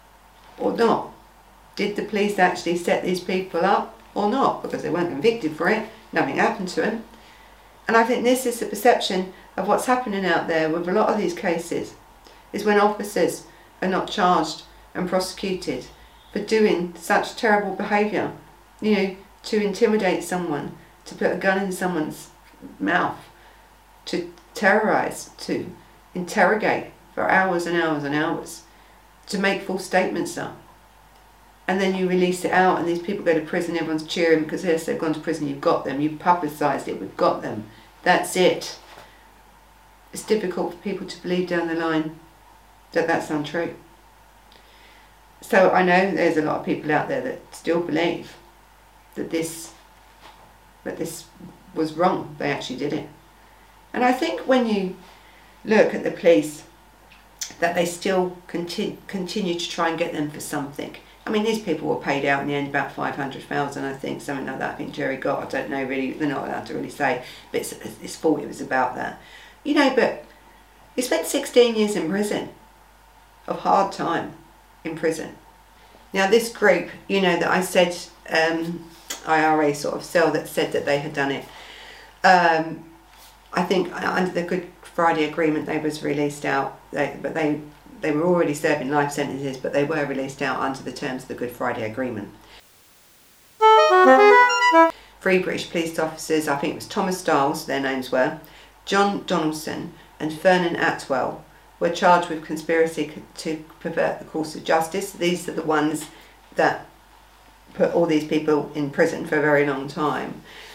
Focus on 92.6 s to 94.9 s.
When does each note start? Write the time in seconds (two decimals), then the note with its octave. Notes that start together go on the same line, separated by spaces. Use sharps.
93.62 A4
93.78 D#5
93.90 F#4
94.06 C4
94.18 G#4
94.30 B4
94.49 F6
94.61 B5
94.73 E4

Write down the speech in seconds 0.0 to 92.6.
or not? Did the police actually set these people up or not? Because they weren't convicted for it, nothing happened to them. And I think this is the perception of what's happening out there with a lot of these cases, is when officers are not charged and prosecuted for doing such terrible behaviour. You know, to intimidate someone, to put a gun in someone's mouth, to terrorise, to interrogate for hours and hours and hours, to make false statements up and then you release it out and these people go to prison, everyone's cheering because yes, they've gone to prison, you've got them, you've publicised it, we've got them. That's it. It's difficult for people to believe down the line that that's untrue. So I know there's a lot of people out there that still believe that this that this was wrong. They actually did it. And I think when you look at the police, that they still continue, continue to try and get them for something. I mean, these people were paid out in the end about 500,000, I think, something like that. I think Gerry got, I don't know really, they're not allowed to really say, but it's, it's thought it was about that. You know, but he spent 16 years in prison, of hard time in prison. Now, this group, you know, that I said, um, IRA sort of cell that said that they had done it, um, I think under the Good Friday Agreement, they was released out, they, but they they were already serving life sentences, but they were released out under the terms of the Good Friday Agreement.